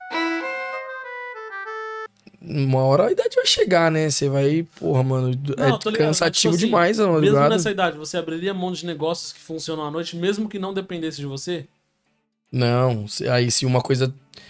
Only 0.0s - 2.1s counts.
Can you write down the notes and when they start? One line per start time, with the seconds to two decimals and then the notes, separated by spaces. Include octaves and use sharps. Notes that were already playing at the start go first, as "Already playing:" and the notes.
Already playing: F#5
0.11 E4
0.42 C5
0.73 D#5
0.88 C5
1.04 B4
1.35 A4
1.51 G4
1.66 A4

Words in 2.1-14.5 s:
uma hora a idade vai chegar, né? Você vai, porra, mano, Não, é tô ligado, cansativo tipo demais a Mesmo nessa idade, você abriria mão de negócios que funcionam à noite, mesmo que não dependesse de você? Não, aí se uma coisa.